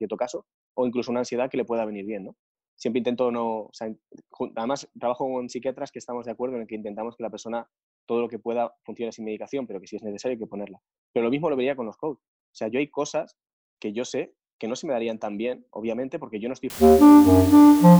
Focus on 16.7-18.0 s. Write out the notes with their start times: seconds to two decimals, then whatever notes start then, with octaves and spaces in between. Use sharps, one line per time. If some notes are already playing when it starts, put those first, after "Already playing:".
16.80 D#2
17.01 D4
17.24 F#2
17.50 D4
17.82 F3